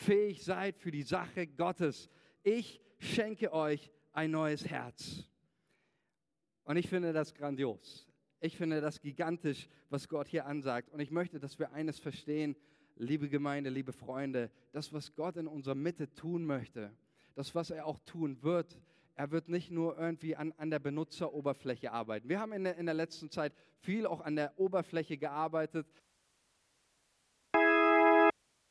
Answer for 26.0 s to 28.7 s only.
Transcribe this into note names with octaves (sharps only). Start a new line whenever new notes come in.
E4 G#4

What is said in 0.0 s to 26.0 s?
seid für die Sache Gottes. Ich schenke euch ein neues Herz. Und ich finde das grandios. Ich finde das gigantisch, was Gott hier ansagt. Und ich möchte, dass wir eines verstehen, liebe Gemeinde, liebe Freunde, das, was Gott in unserer Mitte tun möchte, das, was er auch tun wird, er wird nicht nur irgendwie an, an der Benutzeroberfläche arbeiten. Wir haben in der, in der letzten Zeit viel auch an der Oberfläche gearbeitet.